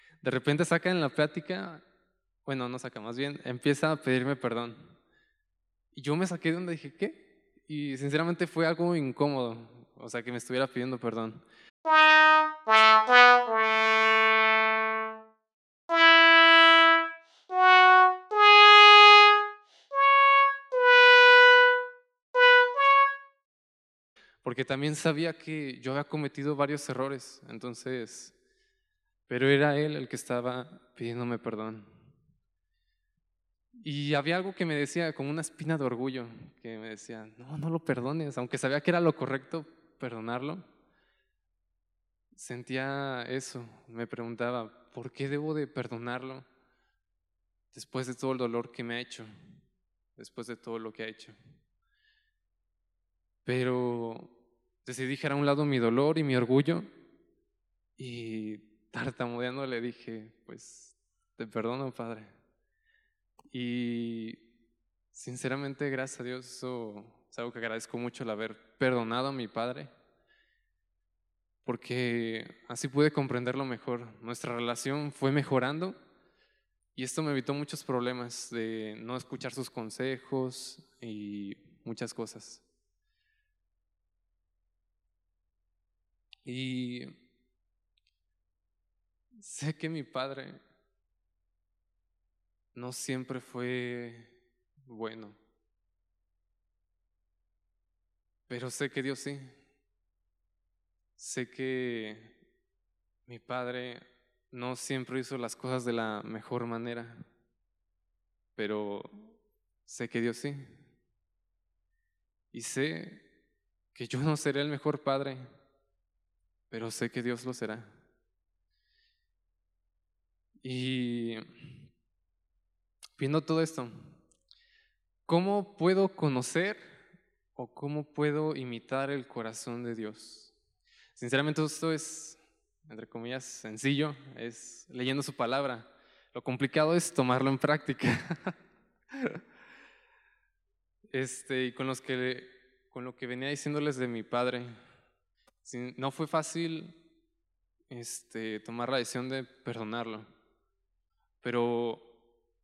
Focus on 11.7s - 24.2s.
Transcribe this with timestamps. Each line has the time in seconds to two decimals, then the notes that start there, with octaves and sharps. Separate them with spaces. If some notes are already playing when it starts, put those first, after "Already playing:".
11.86 D#4
12.67 A3
13.08 B3
13.48 A3
15.90 E4
17.51 F#4
18.32 G#4
19.93 C#5
20.73 B4
22.35 B4
22.75 C#5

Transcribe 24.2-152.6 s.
porque también sabía que yo había cometido varios errores, entonces, pero era él el que estaba pidiéndome perdón. Y había algo que me decía, como una espina de orgullo, que me decía, no, no lo perdones, aunque sabía que era lo correcto perdonarlo. Sentía eso, me preguntaba, ¿por qué debo de perdonarlo después de todo el dolor que me ha hecho, después de todo lo que ha hecho? Pero decidí dejar a un lado mi dolor y mi orgullo y tartamudeando le dije, pues te perdono, Padre. Y sinceramente, gracias a Dios, eso es algo que agradezco mucho el haber perdonado a mi Padre, porque así pude comprenderlo mejor. Nuestra relación fue mejorando y esto me evitó muchos problemas de no escuchar sus consejos y muchas cosas. Y sé que mi padre no siempre fue bueno, pero sé que Dios sí. Sé que mi padre no siempre hizo las cosas de la mejor manera, pero sé que Dios sí. Y sé que yo no seré el mejor padre, pero sé que Dios lo será. Y viendo todo esto, ¿cómo puedo conocer o cómo puedo imitar el corazón de Dios? Sinceramente esto es entre comillas, sencillo, es leyendo su palabra. Lo complicado es tomarlo en práctica. Este, y con, con lo que venía diciéndoles de mi padre, no fue fácil este, tomar la decisión de perdonarlo, pero